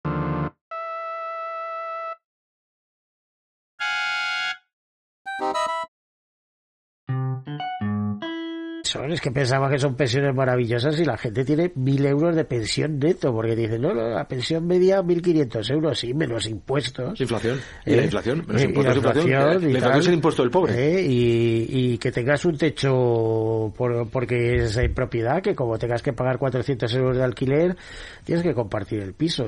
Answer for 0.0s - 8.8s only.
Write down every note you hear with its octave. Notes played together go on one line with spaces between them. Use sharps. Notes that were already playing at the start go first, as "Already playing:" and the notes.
D#2 D3 F3
E5
F5 F#5 G#5
G5
C4 D#4 G4
D#5 E5 B5 E6
E5 B5
C3
D3
F#5
G#2
E4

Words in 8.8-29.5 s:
son. Es que pensaba que son pensiones maravillosas y la gente tiene mil euros de pensión neto porque dicen, no, no la pensión media 1.500 euros, sí, menos impuestos. Inflación. ¿Y la inflación? Menos impuestos, la inflación. inflación, la inflación es el impuesto del pobre. Y, y, que tengas un techo por, porque es en propiedad, que como tengas que pagar 400 euros de alquiler, tienes que compartir el piso,